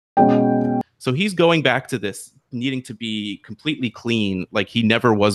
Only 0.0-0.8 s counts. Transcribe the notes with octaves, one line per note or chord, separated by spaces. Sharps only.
B2 G#3 C#4 G5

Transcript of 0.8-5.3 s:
So he's going back to this needing to be completely clean like he never was